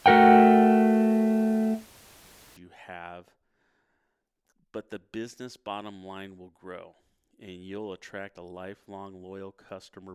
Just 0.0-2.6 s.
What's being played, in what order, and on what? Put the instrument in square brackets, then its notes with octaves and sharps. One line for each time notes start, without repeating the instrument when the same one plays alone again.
[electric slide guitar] A3 F#4 A#4 F#5 G5